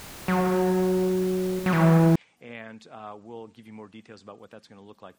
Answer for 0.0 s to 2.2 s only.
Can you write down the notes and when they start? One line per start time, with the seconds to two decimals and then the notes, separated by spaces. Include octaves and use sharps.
0.28 F#3
1.66 F#3
1.73 E3